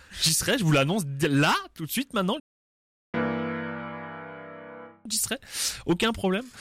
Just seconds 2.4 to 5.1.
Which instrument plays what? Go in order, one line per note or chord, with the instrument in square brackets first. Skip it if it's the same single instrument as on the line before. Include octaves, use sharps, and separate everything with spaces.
[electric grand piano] G2 E3 A#3